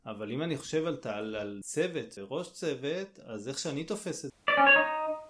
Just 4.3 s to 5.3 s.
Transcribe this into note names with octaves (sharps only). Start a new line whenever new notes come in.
D5
C#4
C#5
D#4